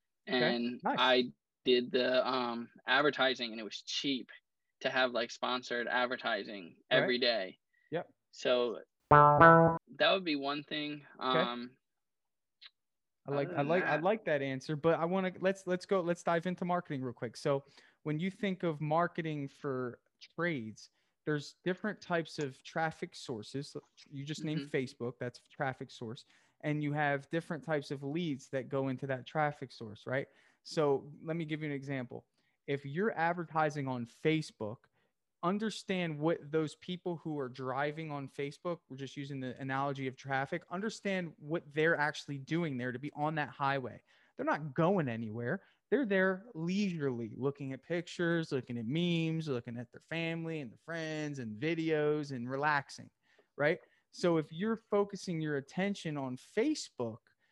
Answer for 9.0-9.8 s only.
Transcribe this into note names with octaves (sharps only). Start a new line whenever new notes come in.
D3
E3